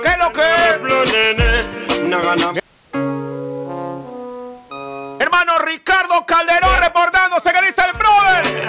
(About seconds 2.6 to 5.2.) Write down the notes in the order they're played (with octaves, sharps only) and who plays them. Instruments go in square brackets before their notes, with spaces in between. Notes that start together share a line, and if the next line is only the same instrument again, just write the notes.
[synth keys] C#3 C#4 G#4 [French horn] A#4
[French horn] B4
F3
B3
[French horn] C#3 [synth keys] D#6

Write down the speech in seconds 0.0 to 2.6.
¿Qué es lo que es? Mi